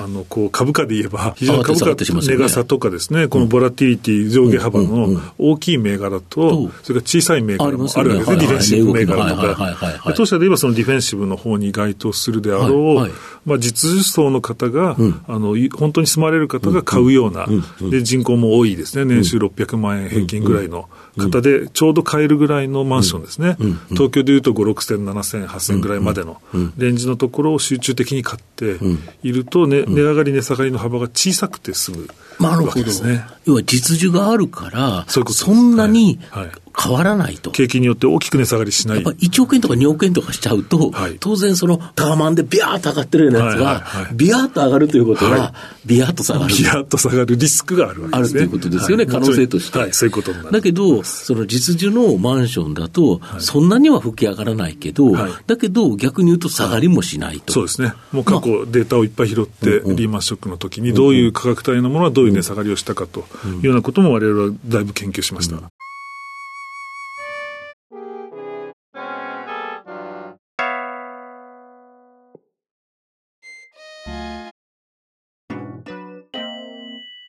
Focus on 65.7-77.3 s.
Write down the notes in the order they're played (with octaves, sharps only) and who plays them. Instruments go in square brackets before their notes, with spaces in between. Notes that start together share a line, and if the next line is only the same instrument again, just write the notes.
[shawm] C#6
[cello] D5
[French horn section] A#3 G4 G#4
C3 E3 D4 G#4
[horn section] B2 G#3 C4 C#4
G3 A#3 B3 G#4 A4
G2 E3 F#3 D4 F4
[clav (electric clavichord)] B3 C#5 E5 F5
[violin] C7
D#5
[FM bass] C#2 [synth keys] F#3 A3 [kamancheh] F4 G#5
[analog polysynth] G#2 B2 E3 [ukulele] C#4 D4 F#4
[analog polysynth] F#3 B4 E7 [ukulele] D4
[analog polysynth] A#3 C4 [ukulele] D#5 E5 [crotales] B6 F#7